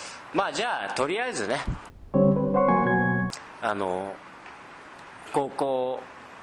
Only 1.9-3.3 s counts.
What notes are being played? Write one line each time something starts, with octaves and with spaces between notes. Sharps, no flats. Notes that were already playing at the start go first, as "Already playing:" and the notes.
D3 G3 C4 C5 C#5
B4
C5 C#5 F#5 C6 C#6
F#3 A#3 G#5 C#6
B2 F#3 G#6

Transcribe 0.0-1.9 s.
まあじゃあとりあえずね